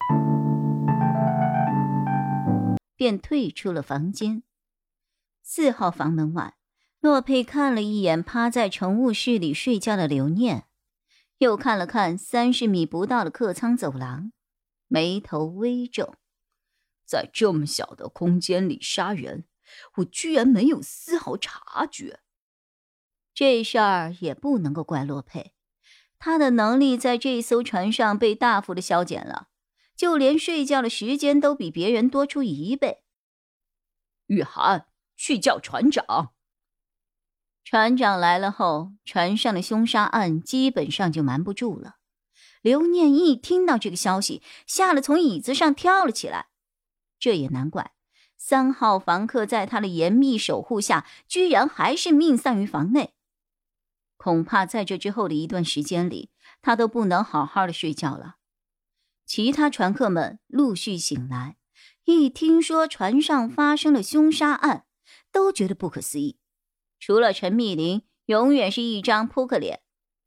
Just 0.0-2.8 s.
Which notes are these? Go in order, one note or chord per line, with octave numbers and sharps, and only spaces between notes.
B5
D3 A3 C#4 E4 A5
C#3 E3 A3 A5
G5
E5
F#5
F#5
G5
C#3 G3 B3 D4 A5
G5
A2 F#3 B3 D4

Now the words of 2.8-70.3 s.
便退出了房间。四号房门外，洛佩看了一眼趴在乘务室里睡觉的刘念，又看了看三十米不到的客舱走廊，眉头微皱。在这么小的空间里杀人，我居然没有丝毫察觉。这事儿也不能够怪洛佩，他的能力在这艘船上被大幅的削减了，就连睡觉的时间都比别人多出一倍。雨涵，去叫船长。船长来了后，船上的凶杀案基本上就瞒不住了。刘念一听到这个消息，吓得从椅子上跳了起来。这也难怪，三号房客在他的严密守护下，居然还是命丧于房内。恐怕在这之后的一段时间里，他都不能好好的睡觉了。其他船客们陆续醒来，一听说船上发生了凶杀案，都觉得不可思议。除了陈密林，永远是一张扑克脸。